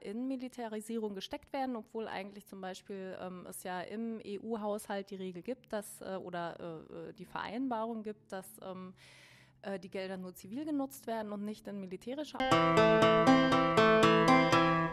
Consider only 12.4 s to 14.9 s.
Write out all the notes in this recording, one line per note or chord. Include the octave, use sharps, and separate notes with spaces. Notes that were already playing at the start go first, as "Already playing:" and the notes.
Already playing: C4
E3
A3
E3
C4
E3
A3
E3
C4
E3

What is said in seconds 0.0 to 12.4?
in Militarisierung gesteckt werden, obwohl eigentlich zum Beispiel ähm, es ja im EU-Haushalt die Regel gibt, dass äh, oder äh, äh die Vereinbarung gibt, dass ähm, äh, die Gelder nur zivil genutzt werden und nicht in militärische